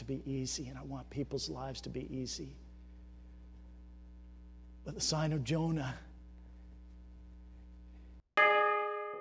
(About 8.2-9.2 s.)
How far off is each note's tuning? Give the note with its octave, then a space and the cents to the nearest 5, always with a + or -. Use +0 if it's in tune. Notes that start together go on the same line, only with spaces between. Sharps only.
G#4 +0 D#5 -45